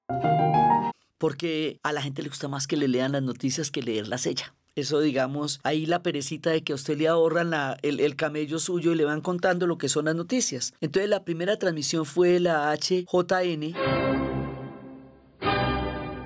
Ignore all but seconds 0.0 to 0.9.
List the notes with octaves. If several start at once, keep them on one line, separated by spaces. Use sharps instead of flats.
C3 F5
D#3 F5
D#3 G5
A#3 G#5
G3 A#5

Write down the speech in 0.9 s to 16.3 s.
porque a la gente le gusta más que le lean las noticias que leerlas ella. Eso, digamos, ahí la perecita de que a usted le ahorran el, el, camello suyo y le van contando lo que son las noticias. Entonces la primera transmisión fue la HJN.